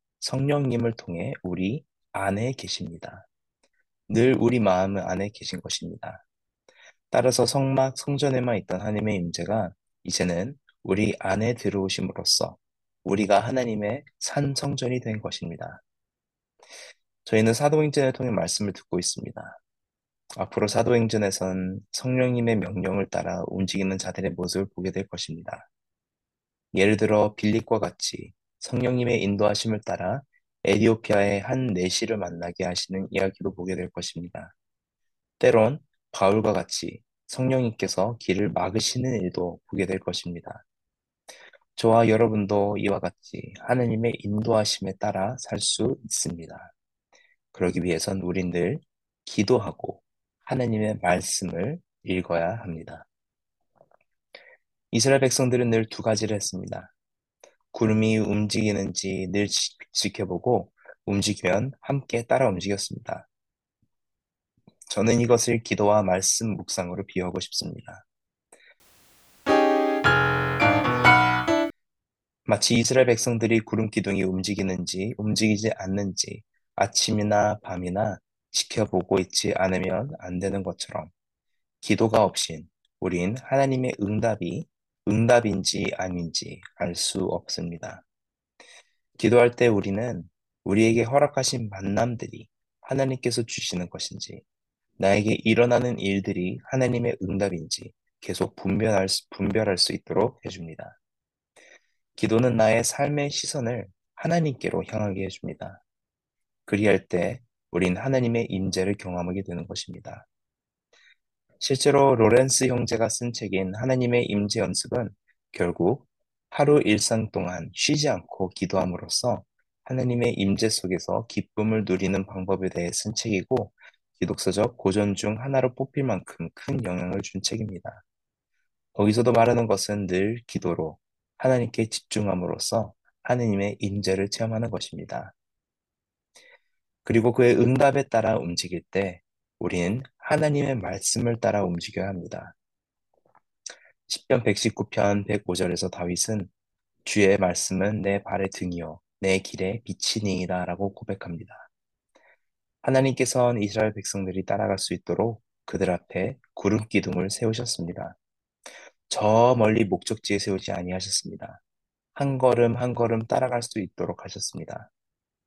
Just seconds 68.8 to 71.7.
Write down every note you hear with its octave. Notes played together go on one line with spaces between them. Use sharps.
C#4 D#4 G4 G#4
F1 G#4 F6 G#6
D#1 G#2 D4 F5 D7
E1 B2
B1 F#5 B5 F6 C#7
D4 E4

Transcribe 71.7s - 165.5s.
마치 이스라엘 백성들이 구름 기둥이 움직이는지 움직이지 않는지 아침이나 밤이나 지켜보고 있지 않으면 안 되는 것처럼 기도가 없인 우린 하나님의 응답이 응답인지 아닌지 알 수 없습니다. 기도할 때 우리는 우리에게 허락하신 만남들이 하나님께서 주시는 것인지, 나에게 일어나는 일들이 하나님의 응답인지 계속 분별할, 분별할 수 있도록 해줍니다. 기도는 나의 삶의 시선을 하나님께로 향하게 해줍니다. 그리할 때 우린 하나님의 임재를 경험하게 되는 것입니다. 실제로 로렌스 형제가 쓴 책인 하나님의 임재 연습은 결국 하루 일상 동안 쉬지 않고 기도함으로써 하나님의 임재 속에서 기쁨을 누리는 방법에 대해 쓴 책이고 기독서적 고전 중 하나로 뽑힐 만큼 큰 영향을 준 책입니다. 거기서도 말하는 것은 늘 기도로 하나님께 집중함으로써 하나님의 임재를 체험하는 것입니다. 그리고 그의 응답에 따라 움직일 때 우리는 하나님의 말씀을 따라 움직여야 합니다. 10편 119편 105절에서 다윗은 주의 말씀은 내 발의 등이요 내 길에 빛이니이다 라고 고백합니다. 하나님께서는 이스라엘 백성들이 따라갈 수 있도록 그들 앞에 구름 기둥을 세우셨습니다. 저 멀리 목적지에 세우지 아니하셨습니다. 한 걸음 한 걸음 따라갈 수 있도록 하셨습니다.